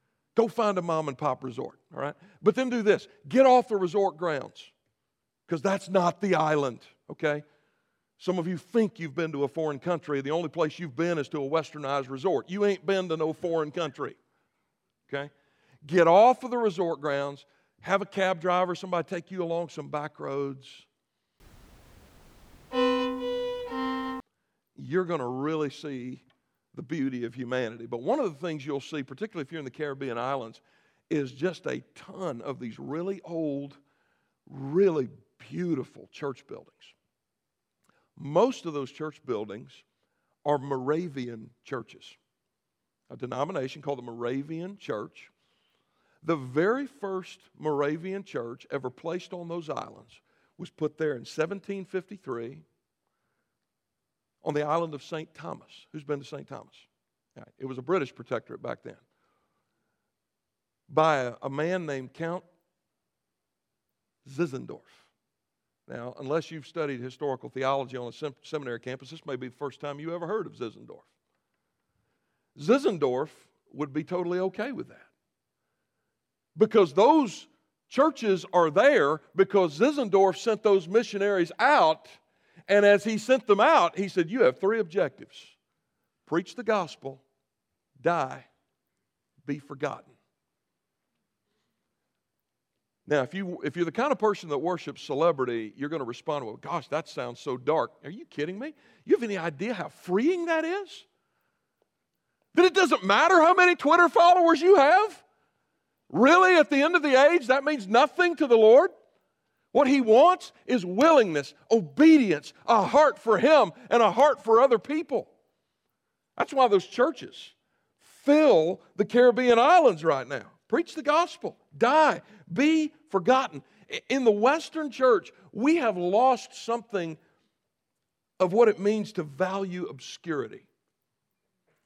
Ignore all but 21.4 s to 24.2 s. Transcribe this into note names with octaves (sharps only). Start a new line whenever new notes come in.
C4 B4
B4
C4 A#4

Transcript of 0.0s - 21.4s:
Go find a mom and pop resort, all right? But then do this get off the resort grounds, because that's not the island, okay? Some of you think you've been to a foreign country. The only place you've been is to a westernized resort. You ain't been to no foreign country, okay? Get off of the resort grounds, have a cab driver, somebody take you along some back roads.